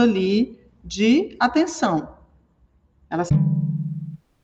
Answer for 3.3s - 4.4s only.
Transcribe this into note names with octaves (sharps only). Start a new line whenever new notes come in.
D3 E3 G3